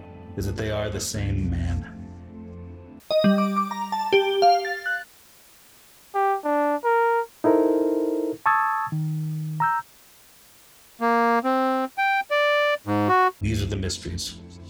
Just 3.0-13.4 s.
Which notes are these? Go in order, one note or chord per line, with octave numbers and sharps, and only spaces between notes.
D#5
G3
D6
D6
A#5
A5
G4
F5
A6
F#6
G4
D4
A#4
D#4 E4 A4 A#4 C5
A5 C#6 D#6 E6 G#6 A6
D#3
A#5 E6 G6
A#3
C4
G5
D5
G#2
F#4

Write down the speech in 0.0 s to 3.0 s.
is that they are the same man.